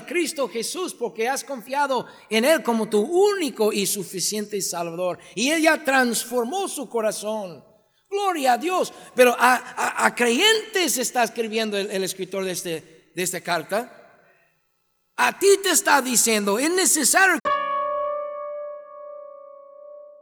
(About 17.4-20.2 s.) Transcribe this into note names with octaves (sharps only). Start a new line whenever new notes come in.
C#5 D5